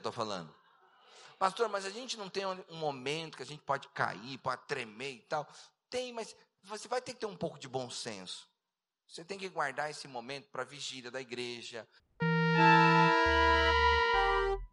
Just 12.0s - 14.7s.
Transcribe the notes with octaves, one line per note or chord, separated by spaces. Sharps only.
E3 A#4
E4 A5
D2 B5
E1 G4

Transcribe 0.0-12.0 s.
eu estou falando? Pastor, mas a gente não tem um momento que a gente pode cair, pode tremer e tal. Tem, mas você vai ter que ter um pouco de bom senso. Você tem que guardar esse momento para vigília da igreja,